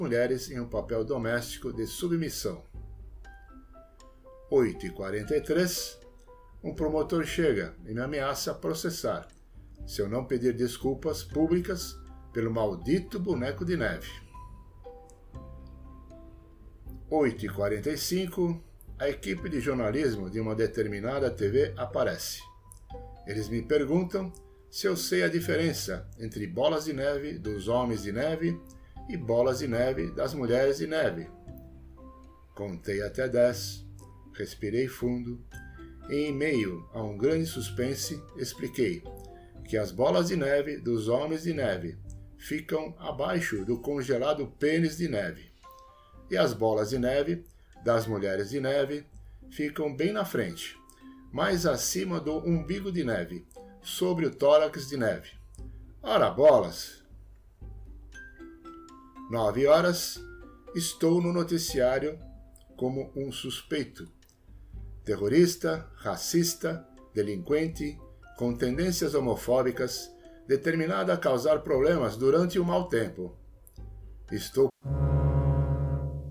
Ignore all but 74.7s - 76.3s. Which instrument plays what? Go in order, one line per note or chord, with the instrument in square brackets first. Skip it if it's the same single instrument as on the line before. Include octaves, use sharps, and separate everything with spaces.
[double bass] D2 C#3